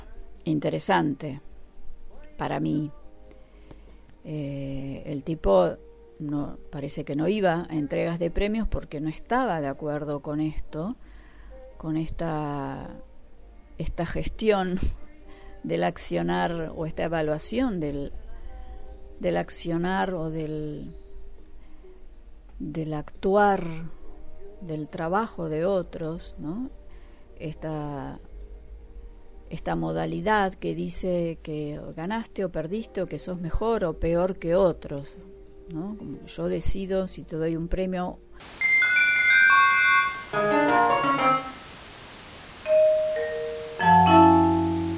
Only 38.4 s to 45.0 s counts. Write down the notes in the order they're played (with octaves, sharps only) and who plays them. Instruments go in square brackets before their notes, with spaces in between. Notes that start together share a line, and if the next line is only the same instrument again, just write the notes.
[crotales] C7
F#6
D7
C7
G6
C#6
F#6
[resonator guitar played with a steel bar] G#3
D4
A#2
C#5
C#4
C4
[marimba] D#5
A#4
F#2 F3 F#5 A5
C#4 E4 E5 G#5 A5 A6